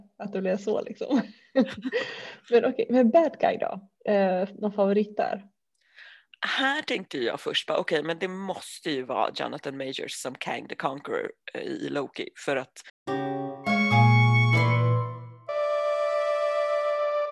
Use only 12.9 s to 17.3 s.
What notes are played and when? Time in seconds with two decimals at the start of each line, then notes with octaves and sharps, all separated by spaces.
13.07 C#3 F#4 G4
13.66 G#3 C#5 F5 C#6
13.91 A#2 F5 G#5 D#6
14.53 E3 E4 B4 D5 C6
15.49 D5 E5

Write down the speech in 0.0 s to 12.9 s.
att det blev så liksom. men okej, okay, men bad guy då? Eh, någon favorit där? Här tänkte jag först bara, okej, okay, men det måste ju vara Jonathan Majors som Kang the Conqueror eh, i Loki för att